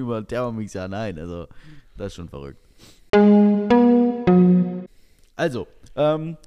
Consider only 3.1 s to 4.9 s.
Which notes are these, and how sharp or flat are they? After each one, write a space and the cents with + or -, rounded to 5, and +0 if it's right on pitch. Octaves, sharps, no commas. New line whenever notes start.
G#3 -10
B3 -40
F#3 -45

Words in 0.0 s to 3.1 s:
über Thermomix, ja, nein. Also, das ist schon verrückt.